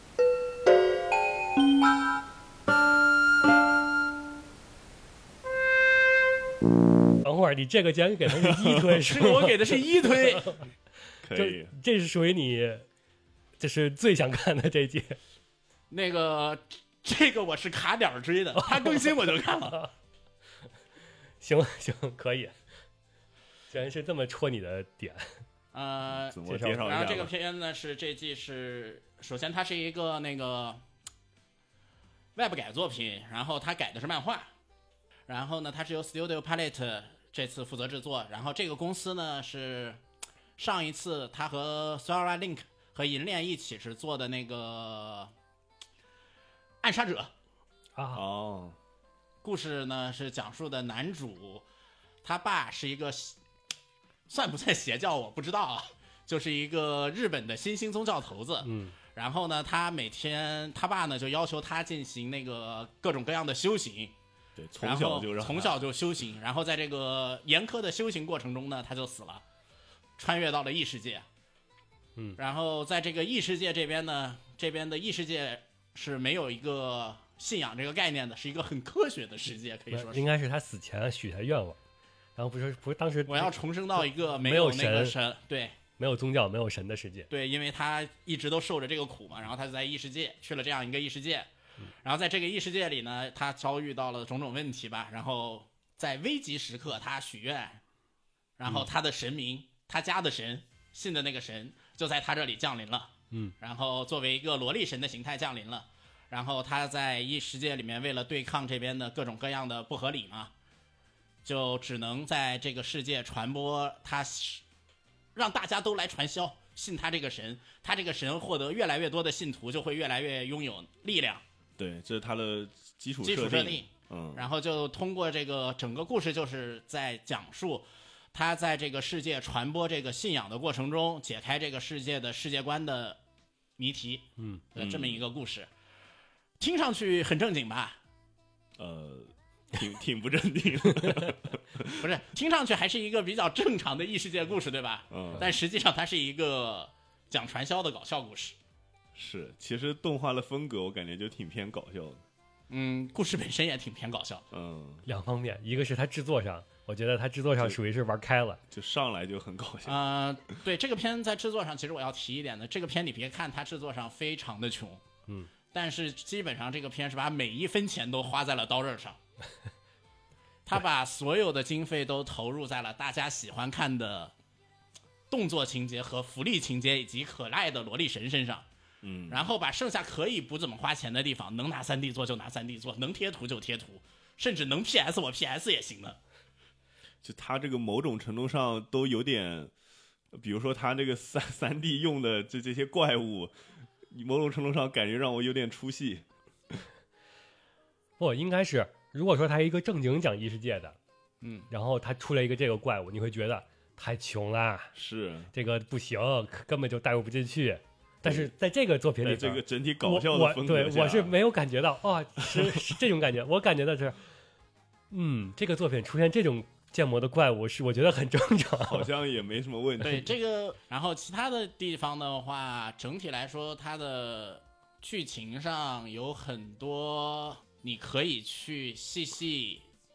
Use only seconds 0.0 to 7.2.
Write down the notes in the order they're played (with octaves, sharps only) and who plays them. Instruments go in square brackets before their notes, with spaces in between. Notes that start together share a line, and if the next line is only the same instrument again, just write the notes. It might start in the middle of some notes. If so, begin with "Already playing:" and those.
[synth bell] B4
F#4 G#4 C5 D5 F5
G5 A5 D#7
C#4 G7
G#5 B5 E6 F6 G6
[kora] D4 [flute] F6
[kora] D4 F5
[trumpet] C5
[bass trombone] A#1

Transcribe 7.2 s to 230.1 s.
等会儿你这个竟然给的是一 推，是我给的是一推，可以这，这是属于你，这是最想看的这届。那个这个我是卡点儿追的，它更新我就看了。行行，可以。既然是这么戳你的点，呃，介绍一下。然后这个片呢是这季是，首先它是一个那个 Web 改作品，然后它改的是漫画，然后呢它是由 Studio Palette 这次负责制作，然后这个公司呢是 上一次他和 Sora Link 和银链一起是做的那个暗杀者，啊，哦，故事呢是讲述的男主他爸是一个算不算邪教我不知道啊，就是一个日本的新兴宗教头子。嗯，然后呢，他每天他爸呢就要求他进行那个各种各样的修行，对，从小就让从小就修行，然后在这个严苛的修行过程中呢，他就死了，穿越到了异世界。嗯，然后在这个异世界这边呢，这边的异世界是没有一个信仰这个概念的，是一个很科学的世界，可以说是。应。该是他死前许下愿望，然后不是不是当时我要重生到一个没有有那个神神，对。没有宗教没有神的世界，对，因为他一直都受着这个苦嘛，然后他就在异世界去了这样一个异世界，然后在这个异世界里呢，他遭遇到了种种问题吧，然后在危急时刻他许愿，然后他的神明，他家的神信的那个神就在他这里降临了，嗯，然后作为一个萝莉神的形态降临了，然后他在异世界里面为了对抗这边的各种各样的不合理嘛，就只能在这个世界传播他，让大家都来传销，信他这个神，他这个神获得越来越多的信徒，就会越来越拥有力量。对，这是他的基础基础设设定，嗯，然后就通过这个整个故事，就是在讲述他在这个世界传播这个信仰的过程中，解开这个世界的世界观的谜题，嗯，呃，这么一个故事，听上去很正经吧？呃，挺 挺不正经，不是，听上去还是一个比较正常的异世界故事，对吧？嗯但实际上它是一个讲传销的搞笑故事。是，其实动画的风格我感觉就挺偏搞笑的，嗯，故事本身也挺偏搞笑。嗯，两方面，一个是它制作上，我觉得它制作上属于是玩开了，就上来就很搞笑，呃，对这个片在制作上，其实我要提一点的，这个片你别看它制作上非常的穷，嗯，但是基本上这个片是把每一分钱都花在了刀刃上，他把所有的经费都投入在了大家喜欢看的动作情节和福利情节以及可爱的萝莉神身上。嗯，然后把剩下可以不怎么花钱的地方，能拿三 D 做就拿三 D 做，能贴图就贴图，甚至能 PS 我 PS 也行的。就他这个某种程度上都有点，比如说他这个三三 D 用的这这些怪物，某种程度上感觉让我有点出戏，不应该是，如果说他一个正经讲异世界的，嗯，然后他出来一个这个怪物，你会觉得太穷了，是。这个不行，根本就带入不进去。但是在这个作品里这个整体搞笑的我风格对我是没有感觉到啊、是是这种感觉，我感觉到是，嗯，这个作品出现这种建模的怪物是我觉得很正常。好像也没什么问题，对这个， 然后其他的地方的话，整体来说，它的剧情上有很多你可以去细细